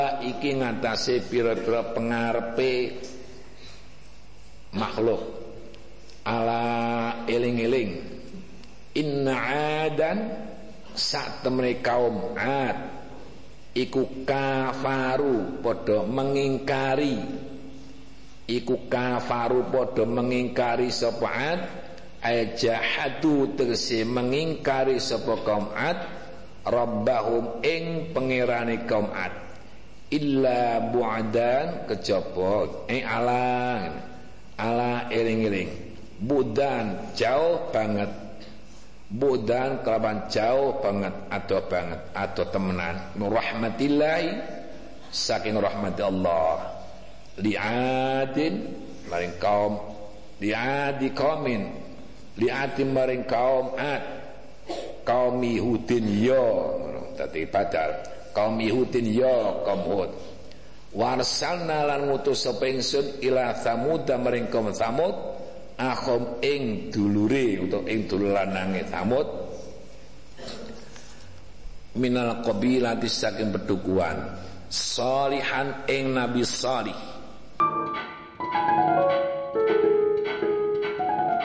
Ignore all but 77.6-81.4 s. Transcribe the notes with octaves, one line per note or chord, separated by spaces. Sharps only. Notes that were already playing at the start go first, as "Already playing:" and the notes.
Already playing: D6
B5
G#5
G#5
F#5
F5
C#5
A4
G#4
G#4
G#4
F#5
G#5
F#5
F5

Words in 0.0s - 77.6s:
iki ngatasé pira-pira pengarepe makhluk. Ala eling-eling. Inna adan sak temene kaum ad iku kafaru mengingkari iku kafaru padha mengingkari sapa ad? Ajahadu tegese mengingkari sapa kaum ad? Rabbahum ing pangerane kaum ad. Illa bu'adan kejaba eh ala ala eling-eling budan jauh banget. Budan kelaban jauh banget atau banget atau temenan. Rahmatillahi saking rahmat Allah li'adin maring kaum. Li'adi kaumin li'adin maring kaum ad. Kaum Yahudin yo tadi badal kaum Yahudin yo kaum Hud. Warsalna lan ngutus sapa ingsun ila Samud maring kaum Samud akhom ing dulure utawa ing dulanange Samud minal qabilati saking pedukuan. Salihan ing nabi salih